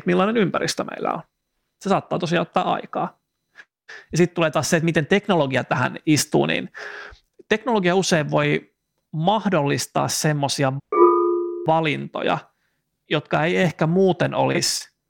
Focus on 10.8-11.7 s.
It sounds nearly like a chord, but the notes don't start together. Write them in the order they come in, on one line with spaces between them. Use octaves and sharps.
G#4 F4 A4